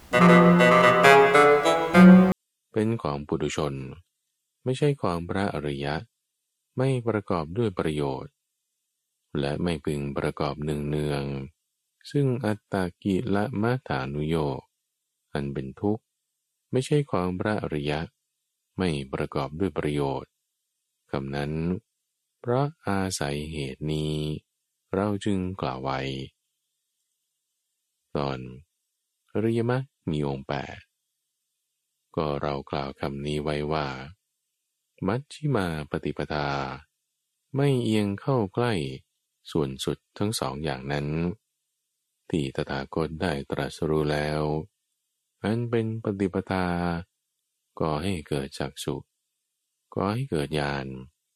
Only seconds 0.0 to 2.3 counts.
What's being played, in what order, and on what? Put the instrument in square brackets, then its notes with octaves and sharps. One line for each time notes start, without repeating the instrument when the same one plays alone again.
[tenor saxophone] B2 [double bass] F3
[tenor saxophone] C3
B2
B2
C3
B2
C#3
D3
E3
[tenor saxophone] F3 [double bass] F#3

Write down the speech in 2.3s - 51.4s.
เป็นของปุถุชนไม่ใช่ของพระอริยะไม่ประกอบด้วยประโยชน์และไม่พึงประกอบหนึ่งเนืองซึ่งอัตตากิละมาฐานุโยอันเป็นทุกข์ไม่ใช่ของพระอริยะไม่ประกอบด้วยประโยชน์คำนั้นเพราะอาศัยเหตุนี้เราจึงกล่าวไว้ตอนอริยมรรคมีองค์แปดก็เรากล่าวคำนี้ไว้ว่ามัชชิมาปฏิปทาไม่เอียงเข้าใกล้ส่วนสุดทั้งสองอย่างนั้นที่ตถาคตได้ตรัสรู้แล้วอันเป็นปฏิปทาก็ให้เกิดจักสุก็ให้เกิดญาณ